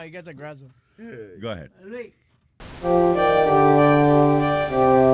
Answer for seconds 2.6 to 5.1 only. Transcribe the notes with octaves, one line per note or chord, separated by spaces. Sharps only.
F3 G4
D#3 D5 G5
D3 G4
D5 G5
G4
D5 G5
C3 G4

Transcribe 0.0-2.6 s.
he gets aggressive. Go ahead. Luis.